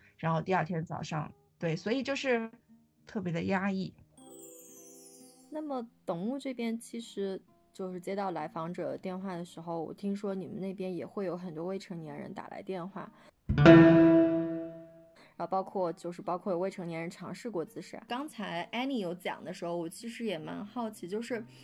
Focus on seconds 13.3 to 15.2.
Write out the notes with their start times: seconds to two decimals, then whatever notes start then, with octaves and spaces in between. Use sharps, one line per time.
13.49 E3
13.57 D3
13.65 E3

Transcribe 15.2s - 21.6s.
然后包括就是包括有未成年人尝试过自杀。刚才 Annie 有讲的时候，我其实也蛮好奇，就是，